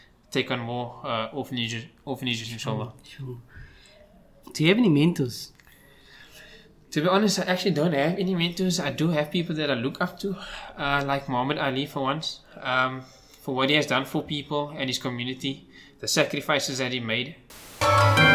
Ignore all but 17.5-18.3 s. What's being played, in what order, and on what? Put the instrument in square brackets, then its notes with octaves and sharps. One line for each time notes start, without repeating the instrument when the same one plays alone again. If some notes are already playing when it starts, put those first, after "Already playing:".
[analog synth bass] G#2 [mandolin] A4 C#5 C#6 [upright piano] D5
[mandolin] C#4 B5
[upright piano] E2 C7 [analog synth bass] D#3 [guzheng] G5